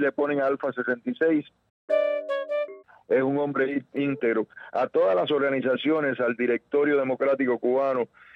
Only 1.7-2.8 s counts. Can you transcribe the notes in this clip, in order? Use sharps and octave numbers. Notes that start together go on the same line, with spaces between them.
D4 G4 C5 D5 D#5
C#5
D5
G4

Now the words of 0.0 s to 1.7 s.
le ponen a Alfa 66,